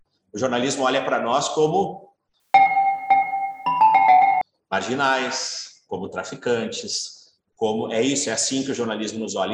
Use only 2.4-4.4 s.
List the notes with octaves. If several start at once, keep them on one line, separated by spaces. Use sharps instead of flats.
G5
G5
B5
A5
G5
F#5
G5